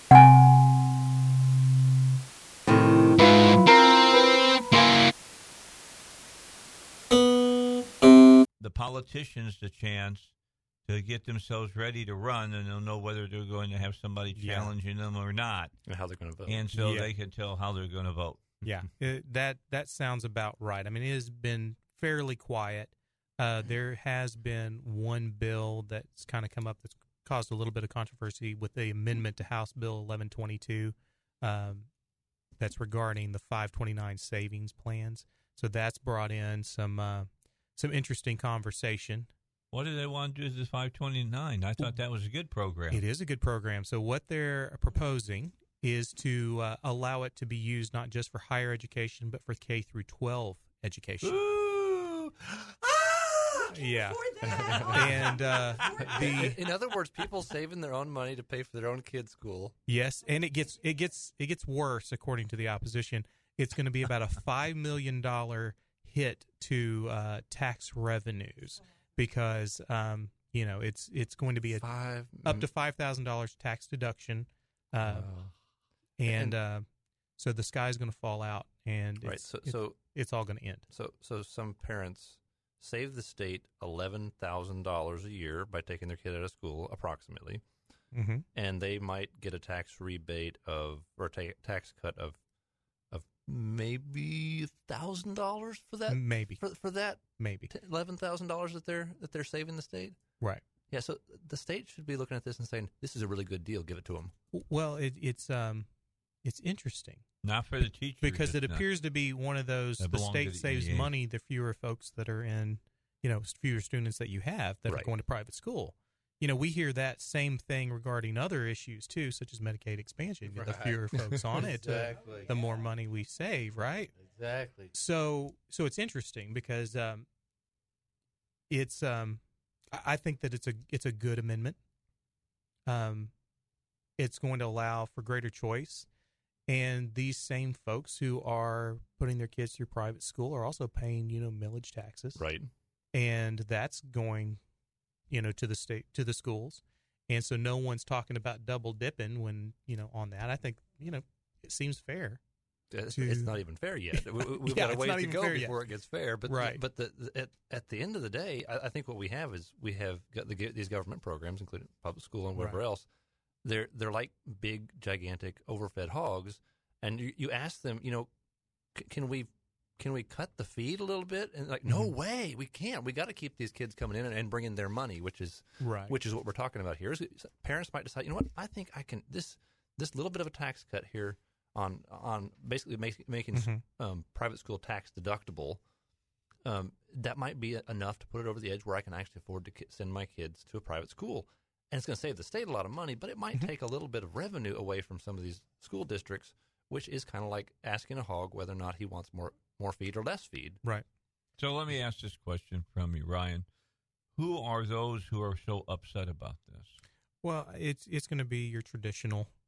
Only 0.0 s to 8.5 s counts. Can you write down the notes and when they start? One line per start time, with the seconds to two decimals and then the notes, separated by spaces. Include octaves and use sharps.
0.11 C3 F#5 G#5
2.67 A2 C3 D#3
3.19 G#2 E4 F4 B4
3.67 C4 A#4
4.13 B4
4.73 A#3 E4 F5 G#5 C6
7.11 B3
8.02 C3